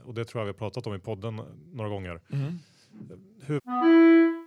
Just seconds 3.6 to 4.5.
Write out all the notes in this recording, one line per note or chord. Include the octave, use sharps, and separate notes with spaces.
B3
E4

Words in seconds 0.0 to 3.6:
och det tror jag vi har pratat om i podden några gånger. Mm. Hur